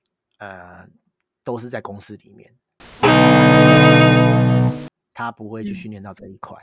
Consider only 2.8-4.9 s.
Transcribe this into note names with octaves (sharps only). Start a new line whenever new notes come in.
B1 D3 B3 D#4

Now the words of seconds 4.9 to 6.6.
他不会去训练到这一块。